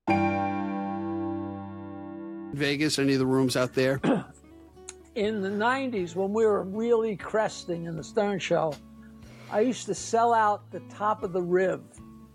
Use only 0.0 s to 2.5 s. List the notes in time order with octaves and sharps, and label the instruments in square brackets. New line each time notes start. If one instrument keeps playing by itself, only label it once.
[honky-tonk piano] G2 E3 D4 G5 D7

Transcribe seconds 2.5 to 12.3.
Vegas? Any of the rooms out there? in the 90s when we were really cresting in the Stern Show, I used to sell out the top of the Riv,